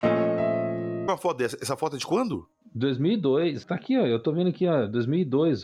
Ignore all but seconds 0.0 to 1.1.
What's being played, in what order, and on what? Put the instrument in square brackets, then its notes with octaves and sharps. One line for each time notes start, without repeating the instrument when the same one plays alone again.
[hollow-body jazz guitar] A#2 F3 A3 C#4 [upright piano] D#5
[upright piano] E5